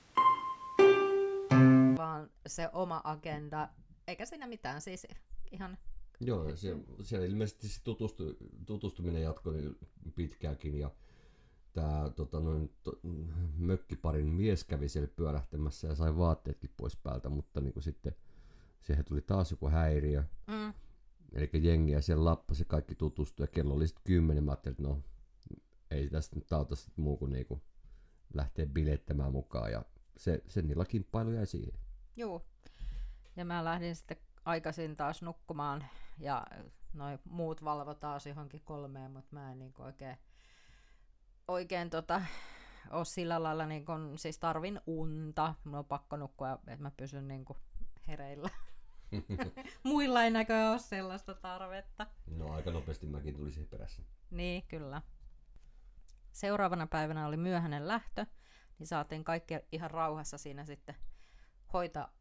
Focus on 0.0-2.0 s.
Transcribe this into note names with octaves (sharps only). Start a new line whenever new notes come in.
C6
G4
C3